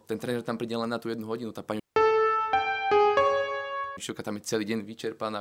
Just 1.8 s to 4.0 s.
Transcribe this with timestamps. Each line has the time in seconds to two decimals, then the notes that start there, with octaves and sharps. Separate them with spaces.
1.96 A4
2.53 G5
2.91 G#4
3.17 C#5